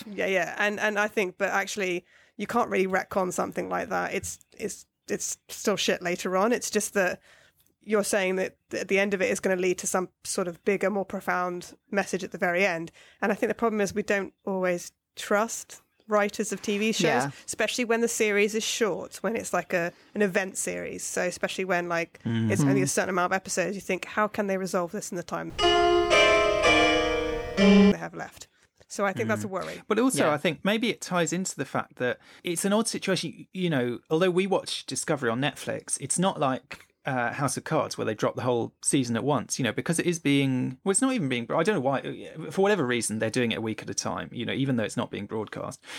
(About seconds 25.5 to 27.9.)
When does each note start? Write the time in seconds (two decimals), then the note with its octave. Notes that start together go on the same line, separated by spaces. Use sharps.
25.59 F4 G#4
26.11 D#4 E4 G#4 C5 D5
26.63 A#3 D#4 B4 D5 G#5
27.58 G3 G#3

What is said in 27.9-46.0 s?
they have left? So I think that's a worry. But also, Yeah. I think maybe it ties into the fact that it's an odd situation. You know, although we watch Discovery on Netflix, it's not like uh, House of Cards where they drop the whole season at once. You know, because it is being. Well, it's not even being. I don't know why. For whatever reason, they're doing it a week at a time. You know, even though it's not being broadcast,